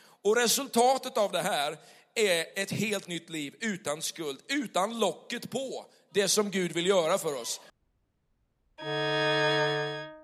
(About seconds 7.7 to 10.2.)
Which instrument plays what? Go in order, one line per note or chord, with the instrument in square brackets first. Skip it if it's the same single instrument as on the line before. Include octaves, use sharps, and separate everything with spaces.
[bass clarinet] D3 [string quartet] D#4 G#6